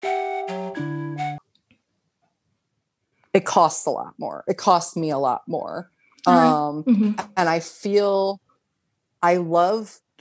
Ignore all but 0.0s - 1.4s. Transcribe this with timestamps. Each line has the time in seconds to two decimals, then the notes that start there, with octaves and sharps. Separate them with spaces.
0.03 G4 E5 F#5 G5
0.48 F#3
0.75 D3 D4 E4 G#6
1.17 F#5